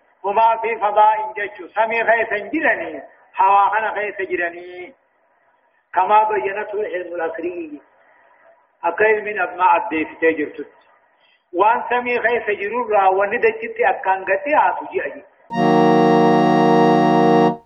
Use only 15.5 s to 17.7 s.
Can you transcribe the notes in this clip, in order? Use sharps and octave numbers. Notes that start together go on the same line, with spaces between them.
D#3 F#3 A#3 A#5